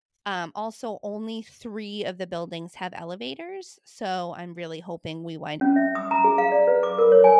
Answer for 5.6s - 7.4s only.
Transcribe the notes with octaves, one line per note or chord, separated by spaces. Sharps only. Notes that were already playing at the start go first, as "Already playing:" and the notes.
C#4
E5
D#6
A#5
G#4
F5
D5
B4
D6
A#4
C#5
G#5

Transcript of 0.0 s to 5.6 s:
Um, also, only three of the buildings have elevators, so I'm really hoping we wind